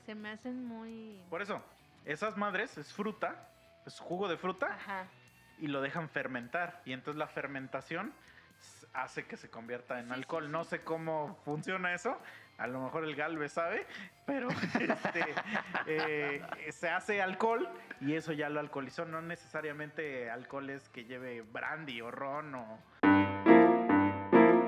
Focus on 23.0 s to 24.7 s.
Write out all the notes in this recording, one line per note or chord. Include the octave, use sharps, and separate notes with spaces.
G2
F3 A#3 E4
G2
F3 A#3 E4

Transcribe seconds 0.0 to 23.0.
se me hacen muy... Por eso, esas madres es fruta, es jugo de fruta Ajá. y lo dejan fermentar. Y entonces la fermentación hace que se convierta en Sí, alcohol. sí. No sé cómo funciona eso. A lo mejor el Galvez sabe, pero este, eh, se hace alcohol y eso ya lo alcoholizó. No necesariamente alcohol es que lleve brandy o ron o,